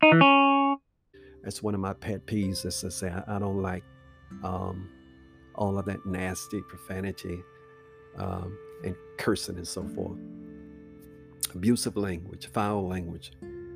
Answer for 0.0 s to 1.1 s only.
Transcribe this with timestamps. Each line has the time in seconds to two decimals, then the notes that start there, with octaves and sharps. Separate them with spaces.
0.03 D#4
0.12 E3
0.21 C#4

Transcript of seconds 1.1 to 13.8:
That's one of my pet peeves. Is to say I, don't like um, all of that nasty profanity um, and cursing and so forth. Abusive language, foul language.